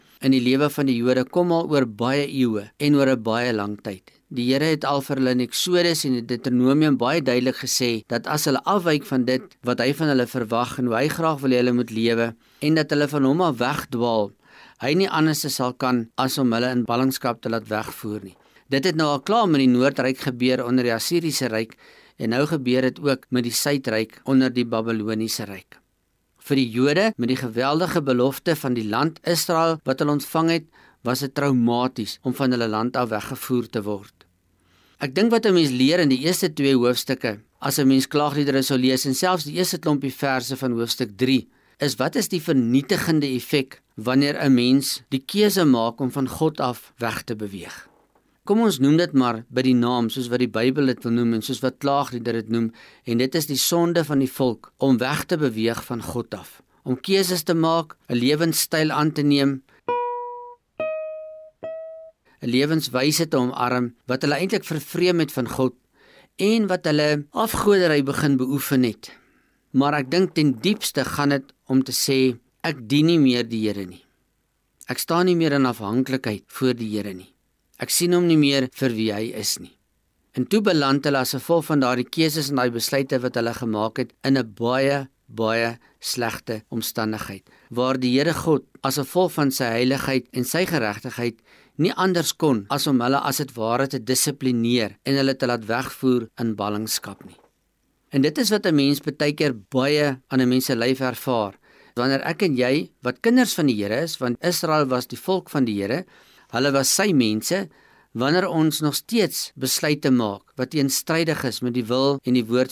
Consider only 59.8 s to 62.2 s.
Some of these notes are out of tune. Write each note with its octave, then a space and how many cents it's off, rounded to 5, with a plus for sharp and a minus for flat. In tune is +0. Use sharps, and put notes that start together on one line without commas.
B4 -30
D#5 +15
E5 -40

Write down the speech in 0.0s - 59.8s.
in die lewe van die Jode kom al oor baie eeue en oor 'n baie lang tyd. Die Here het al vir hulle in Eksodus en in Deuteronomium baie duidelik gesê dat as hulle afwyk van dit wat hy van hulle verwag en hoe hy graag wil hê hulle moet lewe en dat hulle van hom af wegdwaal, hy nie anders sal kan as om hulle in ballingskap te laat wegvoer nie. Dit het nou al klaar met die Noordryk gebeur onder die Assiriese ryk en nou gebeur dit ook met die Suidryk onder die Babiloniese ryk. Vir die Jode met die geweldige belofte van die land Israel wat hulle ontvang het, was dit traumaties om van hulle land af weggevoer te word. Ek dink wat 'n mens leer in die eerste twee hoofstukke, as 'n mens klaagliedere sou lees en selfs die eerste klompie verse van hoofstuk 3, is wat is die vernietigende effek wanneer 'n mens die keuse maak om van God af weg te beweeg. Kom ons noem dit maar by die naam soos wat die Bybel dit wil noem en soos wat klaagliedere dit noem en dit is die sonde van die volk om weg te beweeg van God af, om keuses te maak, 'n lewenstyl aan te neem,